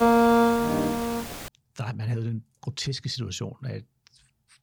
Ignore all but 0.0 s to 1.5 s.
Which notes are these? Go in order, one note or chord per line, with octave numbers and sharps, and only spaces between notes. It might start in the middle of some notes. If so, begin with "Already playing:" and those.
Already playing: A#3
G2 D#3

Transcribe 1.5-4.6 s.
der, man havde den groteske situation, at,